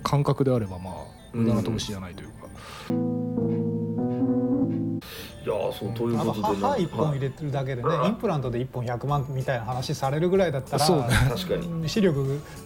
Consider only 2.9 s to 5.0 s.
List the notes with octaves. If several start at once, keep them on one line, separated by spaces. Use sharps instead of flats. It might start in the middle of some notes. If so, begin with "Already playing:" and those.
Already playing: A2 E3 B3
A2 E3 A#3
B2 B3
C4
B3
C#4
A2 E3 C4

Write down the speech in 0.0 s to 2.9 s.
感覚であればまあうん無駄な投資じゃないというか、